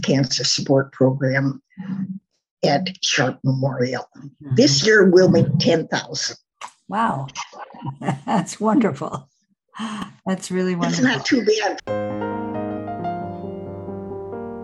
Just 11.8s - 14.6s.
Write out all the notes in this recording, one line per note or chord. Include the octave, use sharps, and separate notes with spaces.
G#2 C5
G#2
A#4
A#3
G#2 D#5
D#5
G#2
F5
F3
F5
G2
G3
G2
G3
G3
A#3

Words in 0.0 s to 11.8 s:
cancer support program at Sharp Memorial. Mm-hmm. This year we'll make 10,000. Wow. That's wonderful. That's really wonderful. It's not too bad